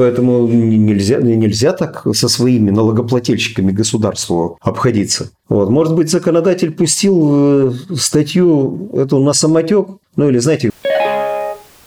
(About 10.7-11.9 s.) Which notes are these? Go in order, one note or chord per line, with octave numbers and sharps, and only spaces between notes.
G#4 C#5 D#5 F#5 G#5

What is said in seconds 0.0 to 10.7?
поэтому нельзя, нельзя так со своими налогоплательщиками государству обходиться. Вот. Может быть, законодатель пустил э, статью эту на самотек, ну или, знаете,